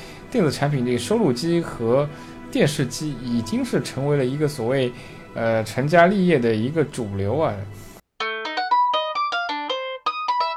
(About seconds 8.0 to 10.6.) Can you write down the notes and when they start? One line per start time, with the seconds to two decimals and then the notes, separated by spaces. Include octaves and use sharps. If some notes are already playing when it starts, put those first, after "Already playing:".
8.20 A3
8.45 D#4
8.57 F#5
8.71 B5
8.93 D#5
9.15 D6
9.32 F5
9.49 D4
9.70 C5
10.06 D#6
10.28 B5
10.40 E5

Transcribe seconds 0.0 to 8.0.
电子产品这个收录机和电视机已经是成为了一个所谓呃成家立业的一个主流啊，